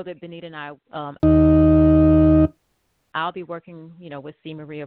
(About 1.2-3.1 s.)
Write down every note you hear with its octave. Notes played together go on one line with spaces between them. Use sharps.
D#2 D#4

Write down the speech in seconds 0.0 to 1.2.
that Benita and I, um,